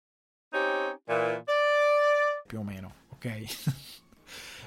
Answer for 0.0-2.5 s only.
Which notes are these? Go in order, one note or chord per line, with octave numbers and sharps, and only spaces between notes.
C4 C#4 D#4 G4
A#2 E3
D5